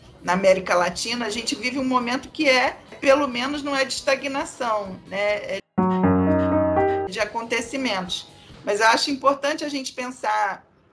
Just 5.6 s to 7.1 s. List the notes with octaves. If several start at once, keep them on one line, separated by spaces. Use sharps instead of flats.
F#3
F#2
D#4
D#4
G4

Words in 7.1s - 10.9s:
de acontecimentos. Mas eu acho importante a gente pensar